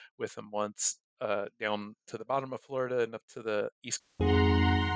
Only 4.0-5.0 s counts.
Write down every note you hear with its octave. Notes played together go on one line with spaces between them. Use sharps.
G#1 F2 G#4 F#5 A#5 C6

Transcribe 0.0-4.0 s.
with them once uh, down to the bottom of Florida and up to the east